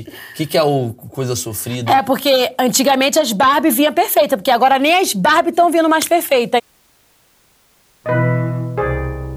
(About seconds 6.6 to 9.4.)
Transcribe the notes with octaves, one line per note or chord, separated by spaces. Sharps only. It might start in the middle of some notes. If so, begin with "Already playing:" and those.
B2 E3 B4 D#5
C2 G#4 C5 D5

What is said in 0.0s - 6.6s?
O que, que é o coisa sofrida? É, porque antigamente as Barbie vinham perfeitas, porque agora nem as Barbie estão vindo mais perfeitas.